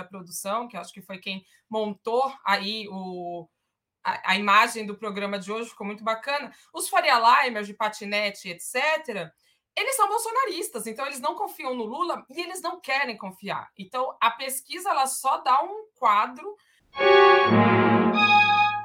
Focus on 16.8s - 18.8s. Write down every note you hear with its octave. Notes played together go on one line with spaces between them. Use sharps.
F#4 G4 C#5 G#5 C#6
A2 F#3 G#3 A#3
G#5 D#6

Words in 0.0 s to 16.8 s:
produção, que acho que foi quem montou aí o, a, a imagem do programa de hoje, ficou muito bacana. Os Faria Limers de patinete, etc., eles são bolsonaristas, então eles não confiam no Lula e eles não querem confiar. Então a pesquisa ela só dá um quadro